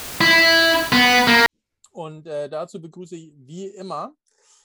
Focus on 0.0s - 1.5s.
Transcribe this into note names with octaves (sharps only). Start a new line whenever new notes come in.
E4
B3
A#3